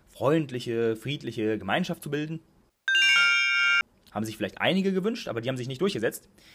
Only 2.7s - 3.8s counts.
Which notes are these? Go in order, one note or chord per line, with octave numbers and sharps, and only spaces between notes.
G6
F7
D7
C#7
F6